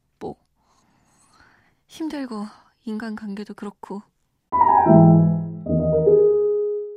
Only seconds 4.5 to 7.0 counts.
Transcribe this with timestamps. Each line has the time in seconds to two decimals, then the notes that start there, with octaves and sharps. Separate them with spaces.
4.52 B5
4.61 A#5
4.68 G#5
4.77 G5
4.85 G#2 E3 E5
5.65 E2 D#3 D#5
5.79 D#5
5.92 A#4
6.06 G#4